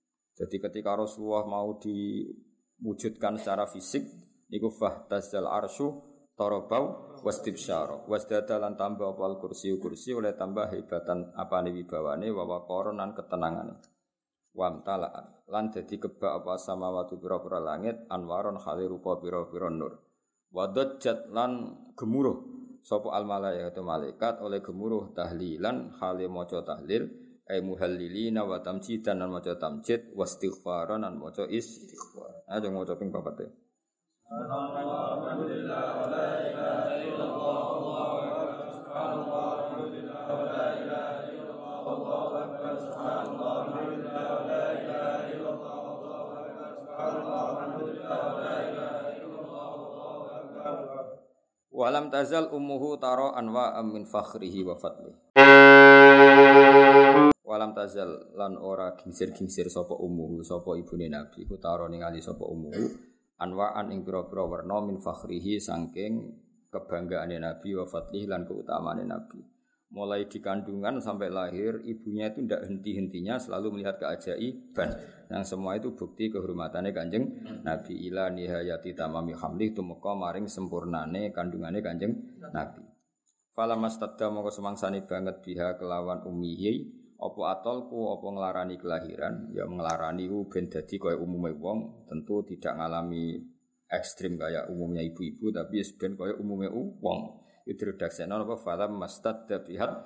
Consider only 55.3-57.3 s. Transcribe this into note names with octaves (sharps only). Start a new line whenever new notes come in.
C#3
D3